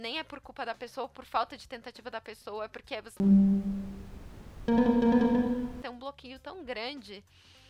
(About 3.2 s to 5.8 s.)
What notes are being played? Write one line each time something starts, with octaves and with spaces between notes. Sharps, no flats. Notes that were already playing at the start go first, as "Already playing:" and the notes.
Already playing: G3
A#3
B3
A#3
A#3
B3
A#3
B3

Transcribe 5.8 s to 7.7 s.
tem um bloqueio tão grande.